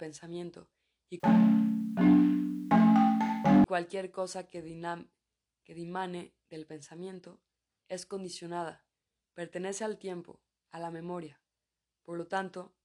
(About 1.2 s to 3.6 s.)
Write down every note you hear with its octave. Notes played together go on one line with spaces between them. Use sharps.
D#3 F#3 A3 C#4 A5
F#3 B3 D4
F3 A3 C#4 G#5
G5
A5
D#3 G3 B3 D4 G#5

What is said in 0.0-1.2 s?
pensamiento, y